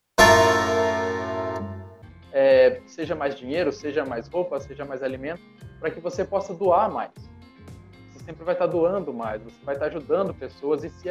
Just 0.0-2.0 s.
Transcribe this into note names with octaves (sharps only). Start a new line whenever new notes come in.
F#2 A2 F4 A4 A#4 C#6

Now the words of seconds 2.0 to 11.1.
é, seja mais dinheiro, seja mais roupa, seja mais alimento, para que você possa doar mais. Você sempre vai estar tá doando mais, você vai estar tá ajudando pessoas e se